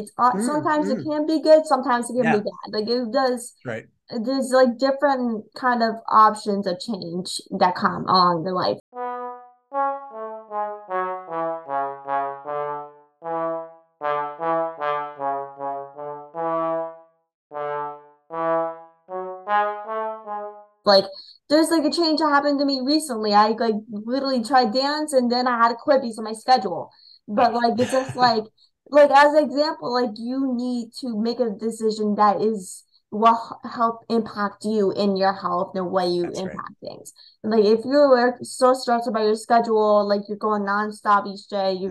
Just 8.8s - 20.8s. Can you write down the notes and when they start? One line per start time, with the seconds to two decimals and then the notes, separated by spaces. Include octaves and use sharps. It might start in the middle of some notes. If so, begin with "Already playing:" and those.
8.95 B3
9.73 C#4
10.12 A3
10.50 G#3
10.89 F#3
11.29 E3
11.68 C#3
12.06 C#3
12.45 D3
13.23 E3
14.02 D3
14.40 E3
14.79 D3
15.19 C#3
15.58 C#3
15.96 D3
16.36 E3
17.53 D3
18.31 E3
19.09 F#3
19.47 G#3
19.87 A3
20.25 G#3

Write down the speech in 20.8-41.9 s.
Like there's like a change that happened to me recently. I like literally tried dance and then I had to quit because of my schedule. But like it's just like like as an example, like you need to make a decision that is will help impact you in your health and the way you That's impact right. things. Like if you're so stressed about your schedule, like you're going nonstop each day, you're